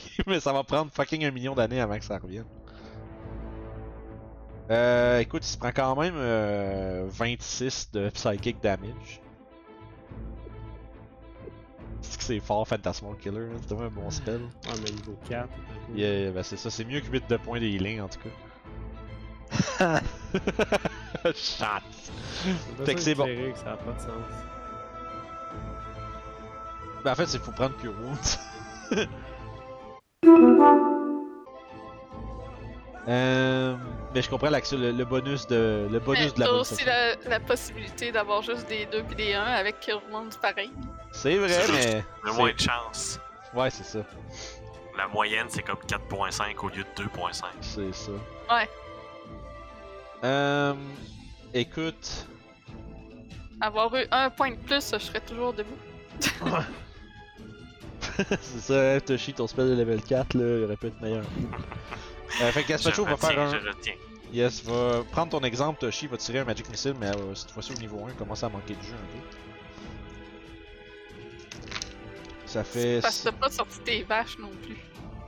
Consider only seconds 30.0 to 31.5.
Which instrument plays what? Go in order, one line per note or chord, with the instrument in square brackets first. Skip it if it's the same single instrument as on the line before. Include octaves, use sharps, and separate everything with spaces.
[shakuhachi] E4 [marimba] F4
[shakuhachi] B3 [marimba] F4
[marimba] F#4
[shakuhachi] D4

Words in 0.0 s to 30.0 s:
Mais ça va prendre fucking un million d'années avant que ça revienne. Euh, écoute, il se prend quand même euh, 26 de psychic damage. C'est que c'est fort, Phantasmal Killer, hein, c'est vraiment un bon spell. Ouais, mais niveau 4. Yeah, ben c'est ça, c'est mieux que 8 de points de healing en tout cas. Shot! Fait que c'est bon. Que ça a pas de sens. Ben en fait, c'est faut prendre Cure Wounds.